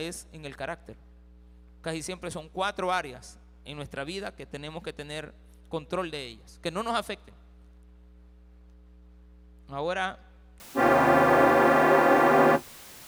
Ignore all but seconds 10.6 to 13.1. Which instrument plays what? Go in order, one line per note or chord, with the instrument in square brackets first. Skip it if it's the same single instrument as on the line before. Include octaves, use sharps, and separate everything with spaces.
[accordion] D#2 C3 B3 C#4 F4 G4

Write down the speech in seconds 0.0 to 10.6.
es en el carácter. Casi siempre son cuatro áreas en nuestra vida que tenemos que tener control de ellas, que no nos afecten. Ahora,